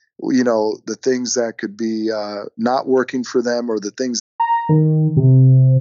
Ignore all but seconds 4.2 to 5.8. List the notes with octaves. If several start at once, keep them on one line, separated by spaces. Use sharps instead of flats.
A#5
D#3
C3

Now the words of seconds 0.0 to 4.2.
you know the things that could be uh, not working for them or the things